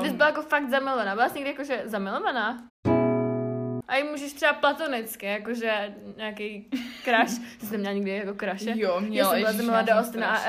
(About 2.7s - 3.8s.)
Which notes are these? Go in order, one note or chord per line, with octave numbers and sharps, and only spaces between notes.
B2 G#3 C#4 E4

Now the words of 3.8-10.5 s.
A i můžeš třeba platonicky, jakože nějaký crush. Ty jsi neměla nikdy jako crushe? Jo, Já měla, jsem byla zamilovaná já do jsem Austina a.